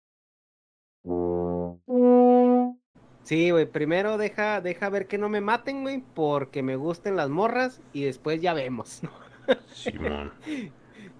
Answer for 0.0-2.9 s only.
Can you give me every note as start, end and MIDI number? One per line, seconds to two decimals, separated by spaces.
1.07 1.67 41
1.91 2.67 59